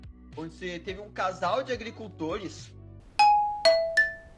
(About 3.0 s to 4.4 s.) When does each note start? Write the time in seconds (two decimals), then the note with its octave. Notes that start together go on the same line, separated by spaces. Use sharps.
3.19 G#5
3.65 E5
3.97 A6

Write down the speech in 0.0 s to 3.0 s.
onde teve um casal de agricultores